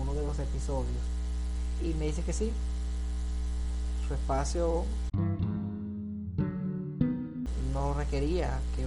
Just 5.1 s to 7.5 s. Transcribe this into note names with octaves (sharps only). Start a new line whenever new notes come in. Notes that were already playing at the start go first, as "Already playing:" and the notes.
G2 E3
F2 G#2
D3 F#3
D#3 B3